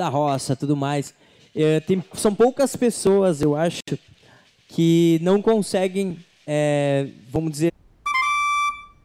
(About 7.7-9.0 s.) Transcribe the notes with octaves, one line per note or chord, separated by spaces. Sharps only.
D6
C6
D6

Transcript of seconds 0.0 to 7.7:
da roça, tudo mais. É, tem, são poucas pessoas, eu acho, que não conseguem, é, vamos dizer